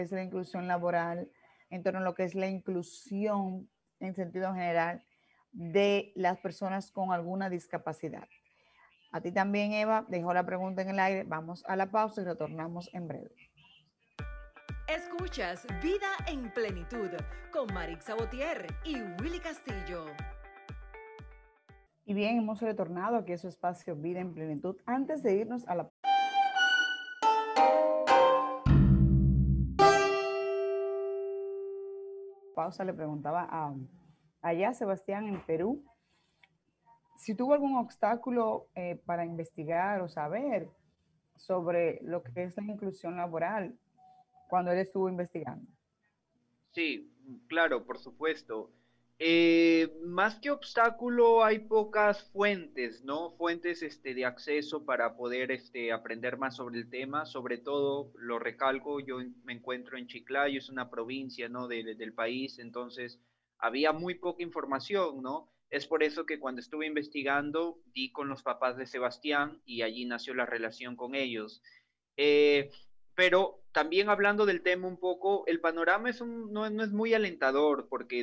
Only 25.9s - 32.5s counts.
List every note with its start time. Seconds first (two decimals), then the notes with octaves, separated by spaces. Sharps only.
26.05 G5
26.57 F#6
27.22 A4
27.56 C4 D#4
28.07 D3 F#3 G4 C5
28.66 F#1 C2
29.79 G4 E5